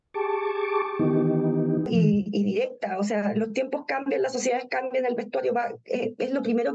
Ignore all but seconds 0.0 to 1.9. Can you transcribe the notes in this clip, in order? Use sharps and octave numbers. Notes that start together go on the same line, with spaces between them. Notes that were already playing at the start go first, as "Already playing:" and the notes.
G4 G#4 A5 C#6 D6
D#3 E3 B3 D#4 G4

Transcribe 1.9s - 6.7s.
Y, mm. y, directa. O sea, los tiempos cambian, las sociedades cambian, el vestuario va, eh, es lo primero